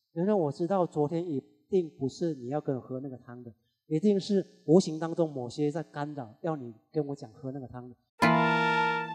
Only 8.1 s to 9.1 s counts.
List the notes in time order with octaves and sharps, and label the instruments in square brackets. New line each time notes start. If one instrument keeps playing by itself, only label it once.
[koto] E3 F4 [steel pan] A#3 B5 [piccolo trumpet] A#4 [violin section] A5